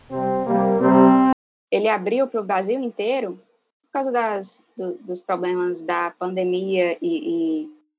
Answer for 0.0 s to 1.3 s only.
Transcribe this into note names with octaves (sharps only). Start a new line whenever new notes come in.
C3 G3 C4
C3 G3 A#3
C3 G3 C4